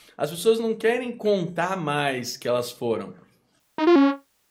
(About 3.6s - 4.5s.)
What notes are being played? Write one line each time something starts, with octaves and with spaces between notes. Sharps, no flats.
D#4
F4
C#4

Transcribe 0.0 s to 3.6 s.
As pessoas não querem contar mais que elas foram.